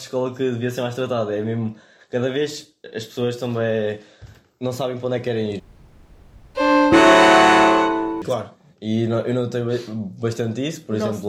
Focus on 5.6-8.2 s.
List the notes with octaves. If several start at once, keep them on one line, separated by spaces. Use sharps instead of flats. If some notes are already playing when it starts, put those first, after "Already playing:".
D4 C5
A2 C3 F#3 A3 E4 F#5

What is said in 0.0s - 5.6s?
escola que devia ser mais tratado. É mesmo, cada vez as pessoas também não sabem para onde é que querem ir.